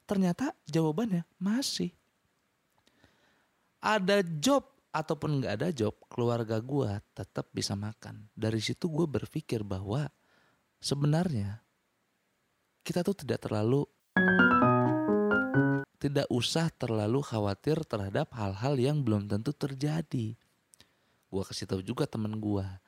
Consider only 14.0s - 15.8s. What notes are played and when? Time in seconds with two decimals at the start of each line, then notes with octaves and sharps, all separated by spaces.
14.16 F#3 G#6
14.28 G6
14.39 B3 F6
14.51 E6
14.62 B2 D#6
14.85 D#4
15.08 G#3
15.31 C4 F6
15.54 C#3 F#6